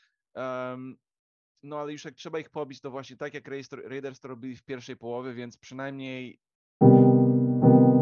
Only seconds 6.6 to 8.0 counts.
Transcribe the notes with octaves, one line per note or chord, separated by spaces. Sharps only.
C3 D#3 G3 B3
C3 D#3 G3 B3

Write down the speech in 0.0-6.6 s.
Um, no ale już jak trzeba ich pobić, to właśnie tak jak Raiders to robili w pierwszej połowie, więc przynajmniej